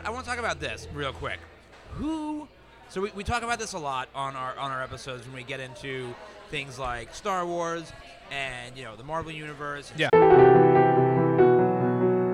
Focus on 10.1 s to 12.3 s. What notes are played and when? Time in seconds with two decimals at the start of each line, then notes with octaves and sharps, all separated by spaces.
10.13 E3 A4
10.22 G4
10.30 F#4
10.34 C3 G4
10.55 E3
10.75 C3 G4
10.97 C3
11.17 E3
11.38 B2 F#4
11.59 F#3
11.80 B2
12.01 F#3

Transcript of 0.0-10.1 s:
I want to talk about this real quick. Who? So we, we talk about this a lot on our on our episodes when we get into things like Star Wars and you know the Marvel Universe and Yeah.